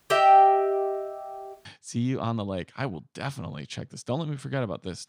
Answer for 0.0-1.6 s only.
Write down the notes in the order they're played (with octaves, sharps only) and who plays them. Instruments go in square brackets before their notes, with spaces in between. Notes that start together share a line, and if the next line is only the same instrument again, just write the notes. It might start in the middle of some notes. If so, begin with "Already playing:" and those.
[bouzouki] G4 D#5 E5 G5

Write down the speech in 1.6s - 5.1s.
See you on the lake. I will definitely check this. Don't let me forget about this.